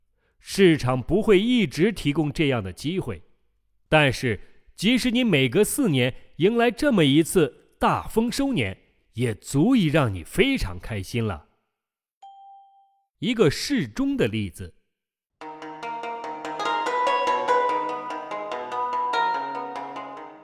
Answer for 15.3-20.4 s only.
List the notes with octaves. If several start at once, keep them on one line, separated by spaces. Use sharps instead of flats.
D#3
D#3
A#3
A#3
D#3
D#3
G#4
G#3 A#4
B2 B4
B3 C#5
B2 C#5
G#3 B4
D#3
B3
D#3
G#3
B2
B3
B2
F#3 A#4
C#3
B3
C#3
G#3
D#3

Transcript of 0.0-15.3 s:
市场不会一直提供这样的机会，但是即使你每隔四年迎来这么一次大丰收年，也足以让你非常开心了。一个适中的例子，